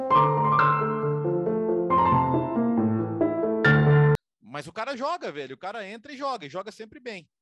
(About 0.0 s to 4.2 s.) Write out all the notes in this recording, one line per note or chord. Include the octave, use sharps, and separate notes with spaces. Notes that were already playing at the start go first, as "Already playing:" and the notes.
Already playing: C4
C6
D3 A#5 D6
A3 A#5
C6
D6
D3 C6 E6
A3
D3
F3
A3
F3
F2 C6
A#5
A5 C6
C3
E4
A#3
A2
E3
E4
A3
D2 F6 A6
D3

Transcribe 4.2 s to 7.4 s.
Mas o cara joga, velho, o cara entra e joga, e joga sempre bem.